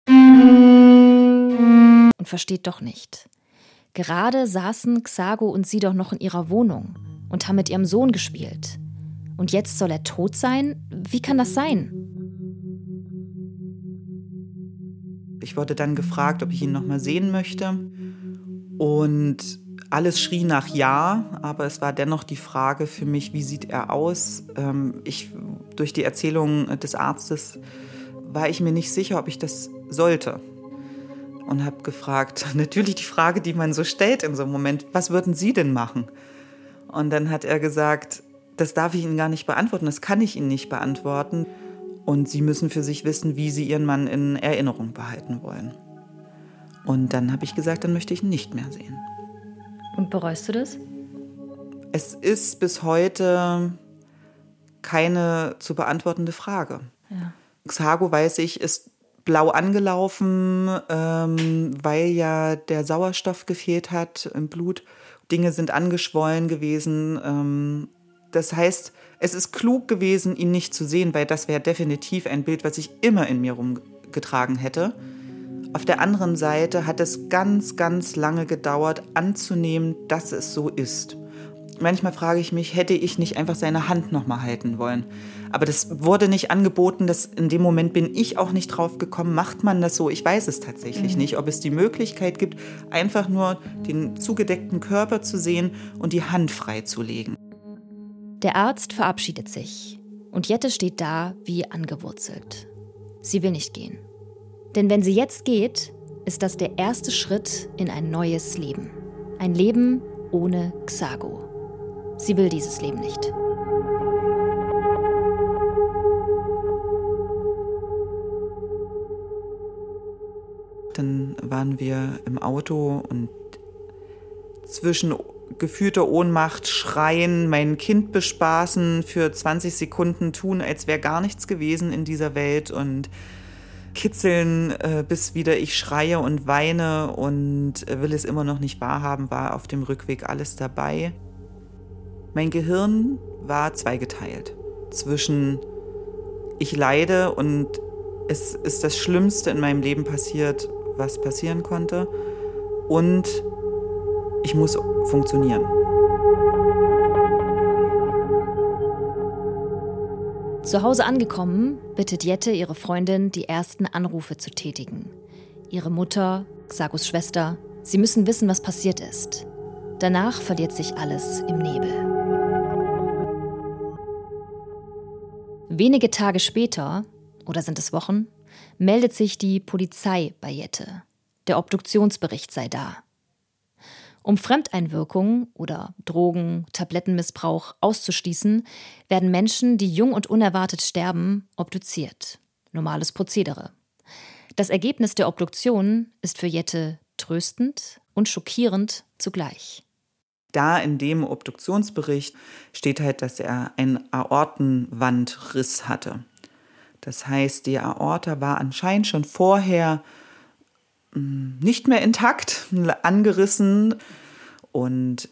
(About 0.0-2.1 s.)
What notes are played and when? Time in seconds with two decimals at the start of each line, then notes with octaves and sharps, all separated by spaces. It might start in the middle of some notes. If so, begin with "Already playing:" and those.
0.08 C4
0.37 B3
1.55 A#3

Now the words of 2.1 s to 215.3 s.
und versteht doch nicht. Gerade saßen Xago und sie doch noch in ihrer Wohnung und haben mit ihrem Sohn gespielt. Und jetzt soll er tot sein? Wie kann das sein? Ich wurde dann gefragt, ob ich ihn noch mal sehen möchte. Und alles schrie nach Ja, aber es war dennoch die Frage für mich, wie sieht er aus? Ähm, ich, durch die Erzählung des Arztes war ich mir nicht sicher, ob ich das sollte. Und habe gefragt, natürlich die Frage, die man so stellt in so einem Moment, was würden Sie denn machen? Und dann hat er gesagt, das darf ich Ihnen gar nicht beantworten, das kann ich Ihnen nicht beantworten. Und sie müssen für sich wissen, wie sie ihren Mann in Erinnerung behalten wollen. Und dann habe ich gesagt, dann möchte ich ihn nicht mehr sehen. Und bereust du das? Es ist bis heute keine zu beantwortende Frage. Ja. Xago, weiß ich, ist blau angelaufen, ähm, weil ja der Sauerstoff gefehlt hat im Blut. Dinge sind angeschwollen gewesen. Ähm, das heißt, es ist klug gewesen, ihn nicht zu sehen, weil das wäre definitiv ein Bild, was ich immer in mir rumgetragen hätte. Auf der anderen Seite hat es ganz, ganz lange gedauert, anzunehmen, dass es so ist. Manchmal frage ich mich, hätte ich nicht einfach seine Hand noch mal halten wollen? Aber das wurde nicht angeboten, das in dem Moment bin ich auch nicht drauf gekommen, macht man das so? Ich weiß es tatsächlich mhm. nicht, ob es die Möglichkeit gibt, einfach nur den zugedeckten Körper zu sehen und die Hand freizulegen. Der Arzt verabschiedet sich und Jette steht da wie angewurzelt. Sie will nicht gehen. Denn wenn sie jetzt geht, ist das der erste Schritt in ein neues Leben. Ein Leben ohne Xago. Sie will dieses Leben nicht. Dann waren wir im Auto und zwischen gefühlter Ohnmacht schreien, mein Kind bespaßen, für 20 Sekunden tun, als wäre gar nichts gewesen in dieser Welt und kitzeln, äh, bis wieder ich schreie und weine und will es immer noch nicht wahrhaben, war auf dem Rückweg alles dabei. Mein Gehirn war zweigeteilt zwischen ich leide und es ist das Schlimmste in meinem Leben passiert, was passieren konnte und ich muss funktionieren. Zu Hause angekommen, bittet Jette ihre Freundin, die ersten Anrufe zu tätigen. Ihre Mutter, Xagos Schwester, sie müssen wissen, was passiert ist. Danach verliert sich alles im Nebel. Wenige Tage später, oder sind es Wochen, meldet sich die Polizei bei Jette. Der Obduktionsbericht sei da. Um Fremdeinwirkung oder Drogen, Tablettenmissbrauch auszuschließen, werden Menschen, die jung und unerwartet sterben, obduziert. Normales Prozedere. Das Ergebnis der Obduktion ist für Jette tröstend und schockierend zugleich. Da in dem Obduktionsbericht steht halt, dass er einen Aortenwandriss hatte. Das heißt, die Aorta war anscheinend schon vorher nicht mehr intakt, angerissen. Und